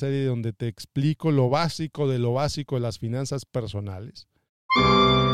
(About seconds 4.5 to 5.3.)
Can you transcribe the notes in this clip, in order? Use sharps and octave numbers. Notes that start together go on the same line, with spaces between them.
C6
C2 C3 G3 B3 D6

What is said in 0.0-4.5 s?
serie donde te explico lo básico de lo básico de las finanzas personales.